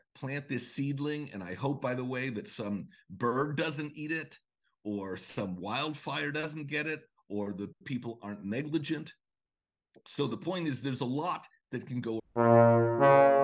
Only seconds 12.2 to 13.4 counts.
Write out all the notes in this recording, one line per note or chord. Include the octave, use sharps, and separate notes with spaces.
A#2
C#3